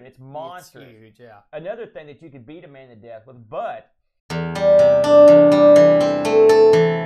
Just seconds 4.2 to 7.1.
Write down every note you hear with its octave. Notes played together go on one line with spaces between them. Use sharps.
E2
G3
C3
D4
E2
G3
E3
C4
A3
A4
E3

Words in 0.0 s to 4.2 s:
It's monstrous. It's huge, yeah. Another thing that you could beat a man to death with, but